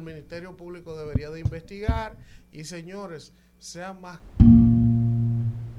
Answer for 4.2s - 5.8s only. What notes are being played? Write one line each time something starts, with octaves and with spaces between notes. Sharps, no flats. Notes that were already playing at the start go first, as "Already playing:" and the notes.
A#2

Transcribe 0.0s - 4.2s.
Ministerio Público debería de investigar y señores, sean más